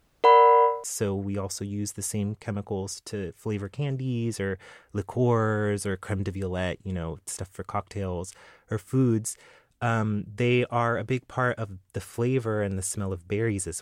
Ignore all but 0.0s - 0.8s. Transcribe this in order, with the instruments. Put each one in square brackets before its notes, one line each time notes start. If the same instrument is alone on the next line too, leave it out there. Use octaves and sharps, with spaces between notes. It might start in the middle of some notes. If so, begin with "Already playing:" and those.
[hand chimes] A#4 D5 F#5 B5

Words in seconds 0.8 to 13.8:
So we also use the same chemicals to flavor candies or liqueurs or creme de violette, you know, stuff for cocktails or foods. Um, they are a big part of the flavor and the smell of berries as